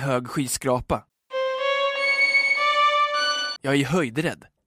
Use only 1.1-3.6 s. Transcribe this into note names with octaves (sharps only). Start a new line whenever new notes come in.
C5
C#5
C#7
D5
F#6